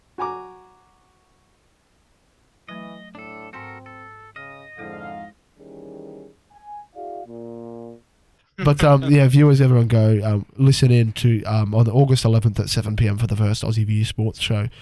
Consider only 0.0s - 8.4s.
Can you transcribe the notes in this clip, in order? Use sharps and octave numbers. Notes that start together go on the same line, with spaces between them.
F#4 G#5 A#5 D6
E3 F#3 A3 D#5
A2 D4 A4
G#2 C4 F#4 A4 A#4 C6 G6
A4
C#3 D#5 F6
F2 G#2 D3 G#3 E4 A4 F5
D#2 D#3 E3 G3 C#4 G#4
G#5
E4 F#4 G#4 D5 F5
A#2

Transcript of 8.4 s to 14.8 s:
But um, yeah, viewers, everyone go um, listen in to um, on August 11th at 7 p.m. for the first Aussie V Sports show.